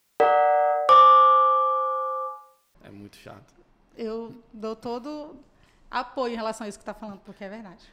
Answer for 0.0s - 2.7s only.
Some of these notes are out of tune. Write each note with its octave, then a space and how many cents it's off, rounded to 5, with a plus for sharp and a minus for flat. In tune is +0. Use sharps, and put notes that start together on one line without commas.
A#4 -15 D5 +5 F#5 +0
C5 +0 G#5 +30 D6 +0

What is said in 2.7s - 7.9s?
É muito chato. Eu dou todo apoio em relação a isso que tá falando, porque é verdade.